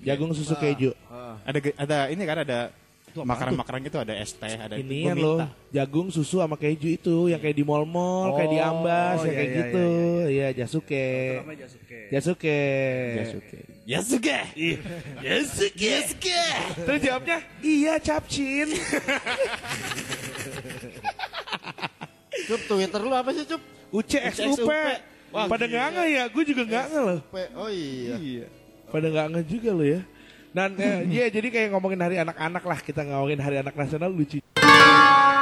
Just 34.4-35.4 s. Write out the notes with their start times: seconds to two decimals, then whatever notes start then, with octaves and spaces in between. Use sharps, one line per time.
34.56 C5
34.62 D4
34.68 C#5
34.74 D5
34.80 C#4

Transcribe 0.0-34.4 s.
jagung susu keju. Ada ge- ada ini kan ada makanan-makanan gitu ada es teh, ada Ini gua kan lo minta. jagung susu sama keju itu yang kayak di mall-mall, kayak di Oh, Ambas, yang iya, kayak iya, gitu. Iya, Jasuke. Namanya Jasuke. Jasuke. Jasuke. Yasuke. Yasuke. Yasuke. Terus jawabnya, iya capcin. Cup, Twitter lu apa sih, Cup? UCXUP. Wah, Pada nggak nge ya, gue juga nggak nge loh. Oh iya. Pada nggak nge juga lo ya. Dan eh, iya jadi kayak ngomongin hari anak-anak lah kita ngomongin hari anak nasional lucu